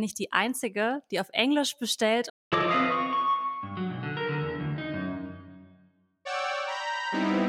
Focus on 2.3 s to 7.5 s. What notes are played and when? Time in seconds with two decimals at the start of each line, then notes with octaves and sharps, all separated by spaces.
2.53 F3 A4 C#5 D#5 D6
2.70 C4 B4 E5 F5 D#6
2.90 C#6
3.13 C#6
3.63 G2
3.77 F#3
3.90 B1
4.03 D3
4.17 A#4
4.29 D3
4.42 E2
4.60 D2
4.78 D#4
4.94 F#2
6.25 C#5 D5 F#5 G5 E6
6.67 A#5 B5 G6
7.12 G3 B3 C4 D#4 E4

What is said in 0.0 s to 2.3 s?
ich die Einzige, die auf Englisch bestellt